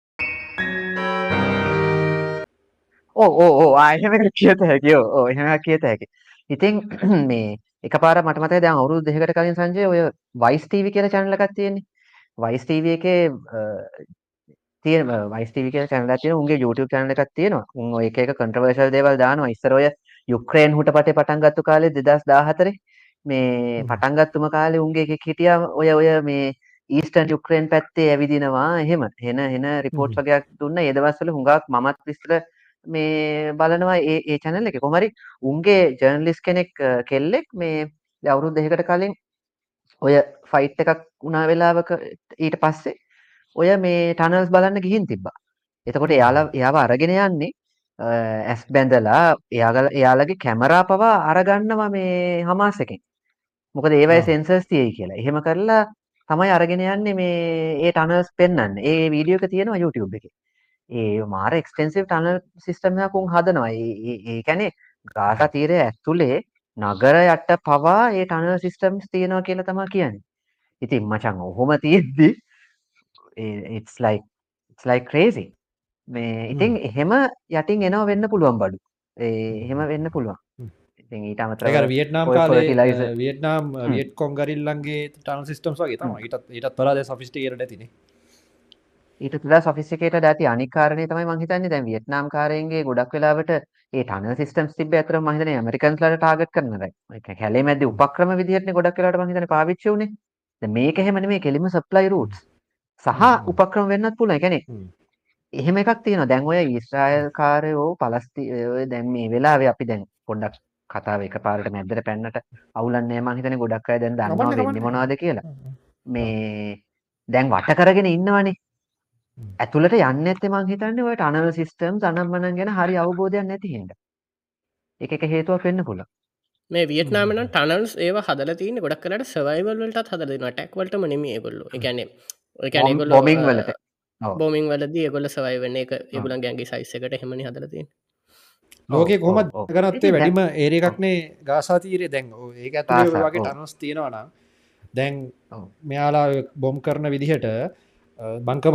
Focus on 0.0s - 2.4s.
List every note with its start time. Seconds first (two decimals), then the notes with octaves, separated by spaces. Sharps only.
0.19 C#7 D#7 E7
0.58 F#3 G#6 A#6
0.96 A4 C#5 G5 B5
1.30 G1 C2 G2 A#4 D#5
1.66 D#3 G4 D7